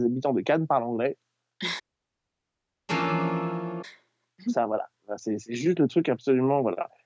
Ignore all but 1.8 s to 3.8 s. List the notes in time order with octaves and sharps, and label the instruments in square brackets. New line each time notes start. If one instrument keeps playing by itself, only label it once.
[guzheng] E3 F3 A#3 C#4 D4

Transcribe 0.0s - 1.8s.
habitants de Cannes parlent anglais.